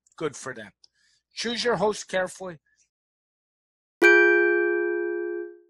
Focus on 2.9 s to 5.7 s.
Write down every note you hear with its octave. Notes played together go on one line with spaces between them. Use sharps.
F4 G#4 G6 D7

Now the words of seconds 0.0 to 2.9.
Good for them. Choose your host carefully.